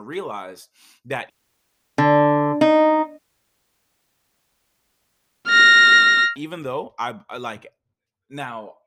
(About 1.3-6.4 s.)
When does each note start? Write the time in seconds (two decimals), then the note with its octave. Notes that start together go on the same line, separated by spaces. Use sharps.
1.98 D3
2.61 D#4
5.48 F6 A#6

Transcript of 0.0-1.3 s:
realize that